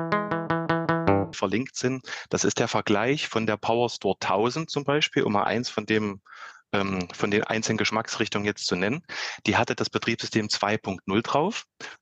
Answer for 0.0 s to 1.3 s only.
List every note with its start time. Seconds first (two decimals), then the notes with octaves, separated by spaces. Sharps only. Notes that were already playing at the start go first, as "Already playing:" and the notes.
Already playing: E3
0.12 G#3
0.31 E3
0.50 E3
0.69 E3
0.89 E3
1.07 G2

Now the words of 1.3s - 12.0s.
verlinkt sind, das ist der Vergleich von der Power Store 1000 zum Beispiel, um mal eins von dem ähm, von den einzelnen Geschmacksrichtungen jetzt zu nennen, die hatte das Betriebssystem 2.0 drauf